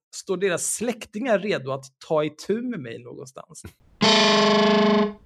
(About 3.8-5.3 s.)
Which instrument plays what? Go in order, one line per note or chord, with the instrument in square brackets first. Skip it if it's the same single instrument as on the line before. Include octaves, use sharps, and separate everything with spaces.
[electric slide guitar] G#3 A4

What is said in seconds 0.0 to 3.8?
Står deras släktingar redo att ta itu med mig någonstans?